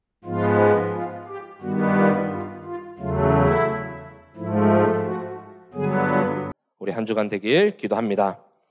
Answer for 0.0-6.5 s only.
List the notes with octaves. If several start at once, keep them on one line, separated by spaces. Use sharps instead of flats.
G#2 F3 G#3 B3 F4
F4
G4
G2 D#3 G3 B3 F#4
F4
F4
F4
E2 C#3 F#3 A3 F4
E4
G#2 F3 A3 E4
F4
F#4
G2 D3 F#3 B3 G#4
F4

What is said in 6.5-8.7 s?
우리 한 주간 되길 기도합니다.